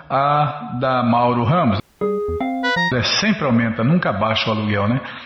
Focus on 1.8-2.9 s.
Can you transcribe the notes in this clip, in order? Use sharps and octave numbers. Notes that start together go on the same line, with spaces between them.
G3 G#4
E2
C4 F5
B4
F3 A#5